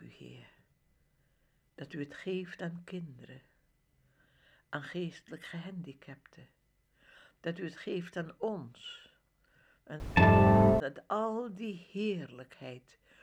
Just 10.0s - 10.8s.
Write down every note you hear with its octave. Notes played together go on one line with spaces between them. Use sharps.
F2 G#2 C3 G3 A3 A5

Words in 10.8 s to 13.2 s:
dat al die heerlijkheid